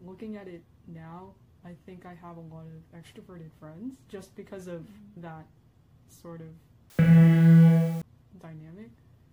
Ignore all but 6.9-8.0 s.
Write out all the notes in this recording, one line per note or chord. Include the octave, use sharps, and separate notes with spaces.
E3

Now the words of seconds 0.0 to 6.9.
looking at it now, I think I have a lot of extroverted friends just because of Mhm. that sort of